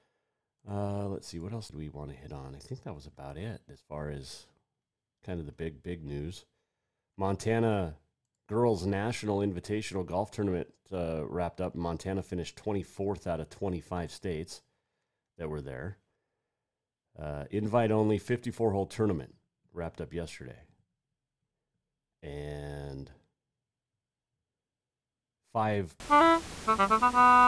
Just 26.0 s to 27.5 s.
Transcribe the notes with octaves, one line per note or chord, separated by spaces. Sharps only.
D4
E4
A3
G3
A3
B3
B3